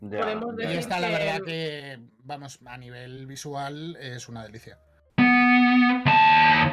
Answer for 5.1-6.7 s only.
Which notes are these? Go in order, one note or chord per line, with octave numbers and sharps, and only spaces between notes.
B3
D#2 A5